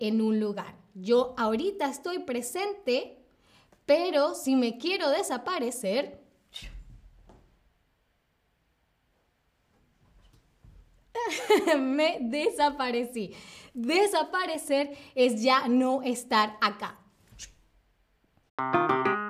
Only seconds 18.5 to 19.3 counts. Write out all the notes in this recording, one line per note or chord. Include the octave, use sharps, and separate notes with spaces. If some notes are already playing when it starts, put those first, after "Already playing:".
C3
D#3 F4
C3 G4
G#3 G4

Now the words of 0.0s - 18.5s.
en un lugar. Yo ahorita estoy presente, pero si me quiero desaparecer, me desaparecí. Desaparecer es ya no estar acá